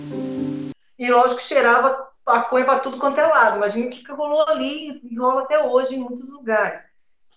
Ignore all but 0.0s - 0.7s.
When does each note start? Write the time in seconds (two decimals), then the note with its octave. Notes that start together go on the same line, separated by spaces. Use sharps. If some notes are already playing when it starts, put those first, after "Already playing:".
Already playing: D3
0.10 G3 C4
0.37 D3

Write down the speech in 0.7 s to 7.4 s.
e lógico que cheirava maconha para tudo quanto é lado. Imagina o que, que rolou ali e rola até hoje em muitos lugares.